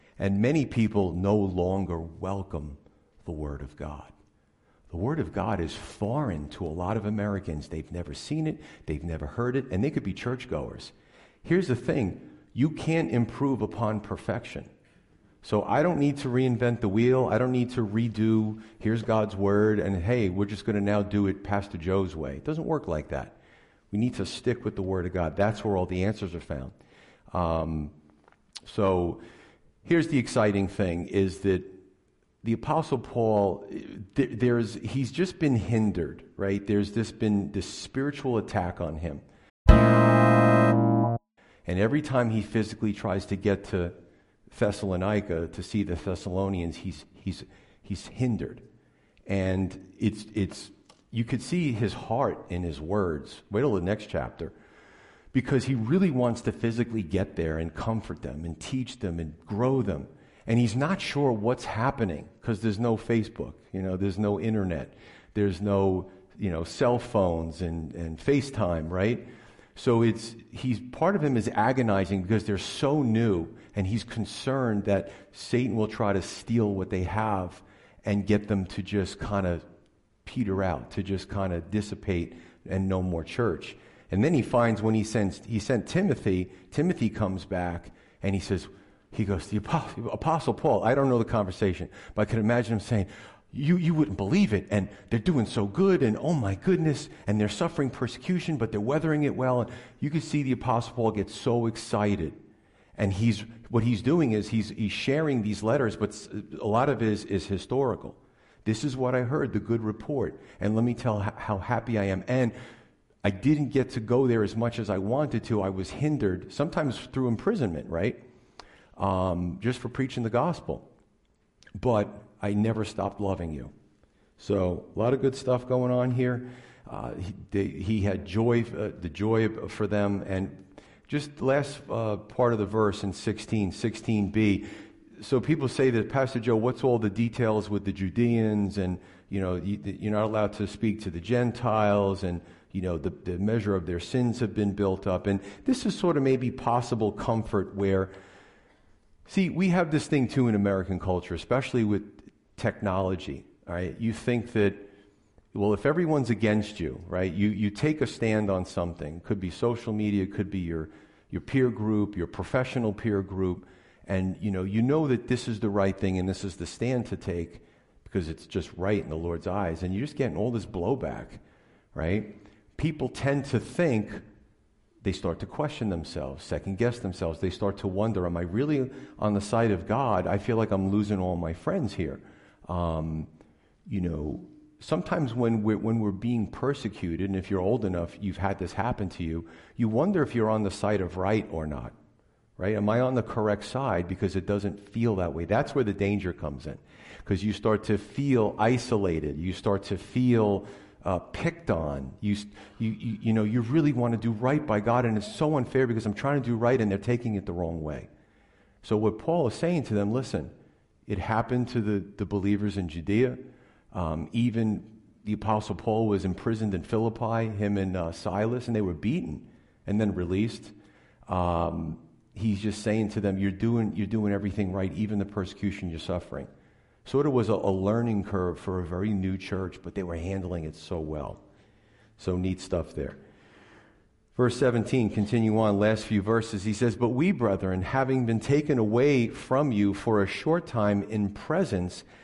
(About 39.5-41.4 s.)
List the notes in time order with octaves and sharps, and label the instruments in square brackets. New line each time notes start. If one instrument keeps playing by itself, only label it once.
[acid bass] A#2 [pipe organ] G#3 C#4 E4 [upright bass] A3 [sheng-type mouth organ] C5 D#5 E5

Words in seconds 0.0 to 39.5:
And many people no longer welcome the Word of God. The Word of God is foreign to a lot of Americans. They've never seen it, they've never heard it, and they could be churchgoers. Here's the thing you can't improve upon perfection. So I don't need to reinvent the wheel. I don't need to redo, here's God's Word, and hey, we're just going to now do it Pastor Joe's way. It doesn't work like that. We need to stick with the Word of God. That's where all the answers are found. Um, so, here's the exciting thing is that the apostle paul there's he's just been hindered right there's this been this spiritual attack on him